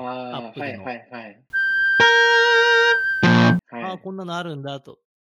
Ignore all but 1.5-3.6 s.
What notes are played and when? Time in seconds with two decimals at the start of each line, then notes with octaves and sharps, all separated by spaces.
1.54 G6
2.00 A#4
3.23 A#2 F3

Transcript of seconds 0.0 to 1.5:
ああ、アップでの。はいはいはい。